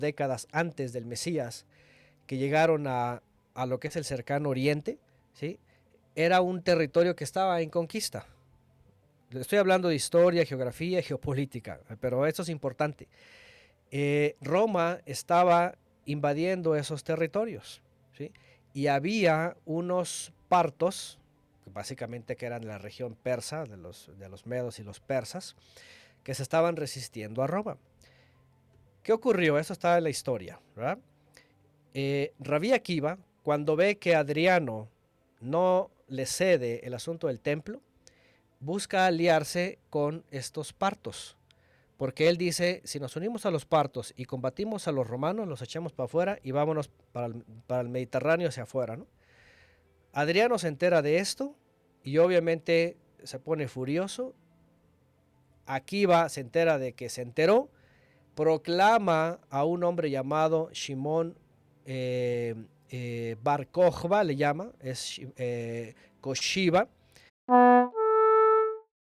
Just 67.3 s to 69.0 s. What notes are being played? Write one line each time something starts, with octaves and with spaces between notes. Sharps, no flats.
B3
A4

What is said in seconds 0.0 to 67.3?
décadas antes del Mesías, que llegaron a, a lo que es el cercano oriente, ¿sí? Era un territorio que estaba en conquista. Estoy hablando de historia, geografía, geopolítica, pero esto es importante. Eh, Roma estaba invadiendo esos territorios, ¿sí? Y había unos partos, básicamente que eran la región persa, de los, de los medos y los persas, que se estaban resistiendo a Roma. ¿Qué ocurrió? Eso está en la historia. ¿verdad? Eh, Akiva, cuando ve que Adriano no le cede el asunto del templo, busca aliarse con estos partos. Porque él dice, si nos unimos a los partos y combatimos a los romanos, los echamos para afuera y vámonos para el, para el Mediterráneo hacia afuera. ¿no? Adriano se entera de esto y obviamente se pone furioso Akiva se entera de que se enteró, proclama a un hombre llamado Shimon eh, eh, Bar le llama, es eh, Koshiva,